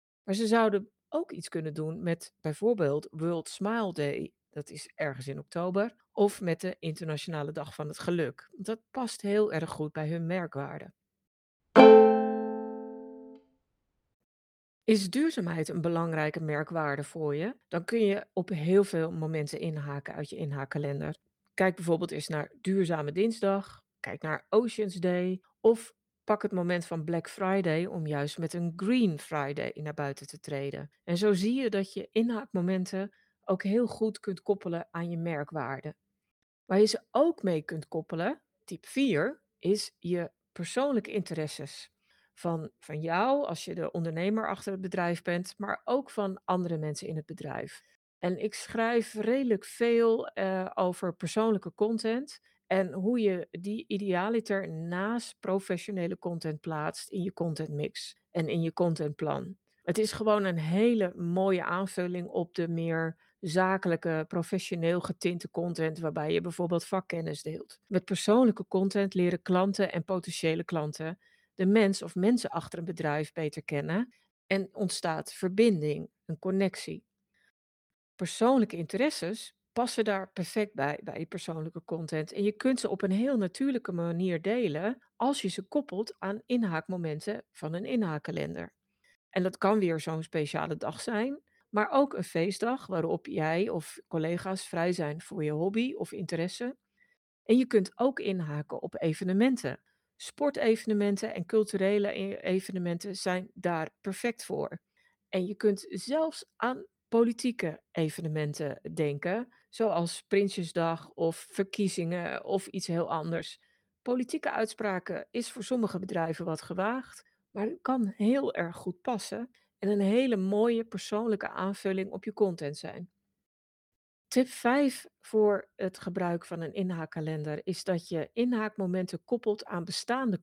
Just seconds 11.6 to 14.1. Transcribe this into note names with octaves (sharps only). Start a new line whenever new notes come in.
A3 C4 A4 G5